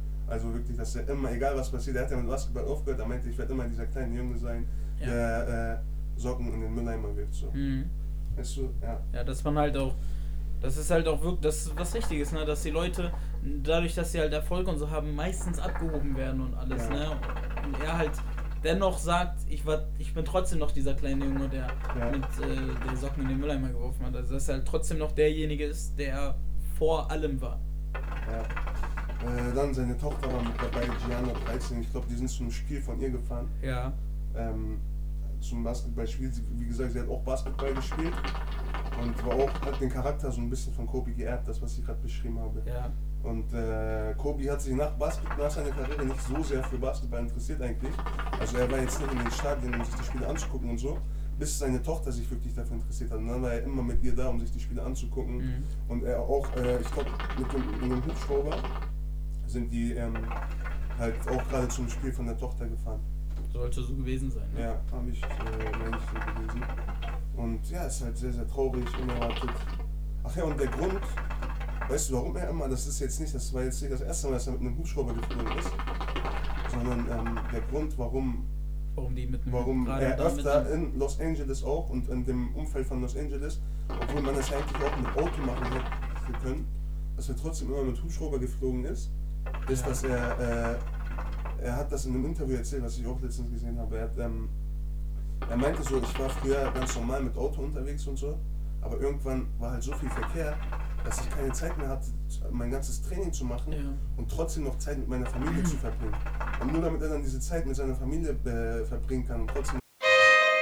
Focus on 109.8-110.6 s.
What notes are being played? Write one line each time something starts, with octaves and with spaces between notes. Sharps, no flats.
C5 D#5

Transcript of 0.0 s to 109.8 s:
Also wirklich, dass er immer, egal was passiert, er hat ja mit Basketball aufgehört, er meinte, ich werde immer dieser kleine Junge sein, Ja. der äh, Socken in den Mülleimer wirft. So. Mhm. Weißt du, ja. Ja, dass man halt auch. Das ist halt auch wirklich, das ist was Richtiges, ne? Dass die Leute, dadurch, dass sie halt Erfolg und so haben, meistens abgehoben werden und alles, Ja. ne? Und er halt dennoch sagt, ich war, ich bin trotzdem noch dieser kleine Junge, der Ja. mit äh, der Socken in den Mülleimer geworfen hat. Also dass er halt trotzdem noch derjenige ist, der vor allem war. Ja. Äh, dann seine Tochter war mit dabei, Gianna 13. Ich glaube, die sind zu einem Spiel von ihr gefahren. Ja. Ähm, zum Basketballspiel. Wie gesagt, sie hat auch Basketball gespielt. Und war auch, hat den Charakter so ein bisschen von Kobe geerbt, das, was ich gerade beschrieben habe. Ja. Und äh, Kobe hat sich nach, Basketball, nach seiner Karriere nicht so sehr für Basketball interessiert eigentlich. Also er war jetzt nicht in den Stadien, um sich die Spiele anzugucken und so, bis seine Tochter sich wirklich dafür interessiert hat. Und dann war er immer mit ihr da, um sich die Spiele anzugucken. Mhm. Und er auch, äh, ich glaube, mit dem, mit dem Hubschrauber sind die ähm, halt auch gerade zum Spiel von der Tochter gefahren. Sollte so gewesen sein. Ne? Ja, habe ich, äh, meine ich, so gelesen. Und ja, ist halt sehr, sehr traurig, unerwartet. Ach ja, und der Grund, weißt du, warum er immer, das ist jetzt nicht, das war jetzt nicht das erste Mal, dass er mit einem Hubschrauber geflogen ist, sondern ähm, der Grund, warum, Warum die mit warum er öfter in Los Angeles auch und in dem Umfeld von Los Angeles, obwohl man das eigentlich auch mit Auto machen hätte können, dass er trotzdem immer mit Hubschrauber geflogen ist, ist, Ja. dass er, äh, er hat das in einem Interview erzählt, was ich auch letztens gesehen habe. Er, hat, ähm, er meinte so, ich war früher ganz normal mit Auto unterwegs und so, aber irgendwann war halt so viel Verkehr, dass ich keine Zeit mehr hatte, mein ganzes Training zu machen Ja. und trotzdem noch Zeit mit meiner Familie zu verbringen. Und nur damit er dann diese Zeit mit seiner Familie äh, verbringen kann und trotzdem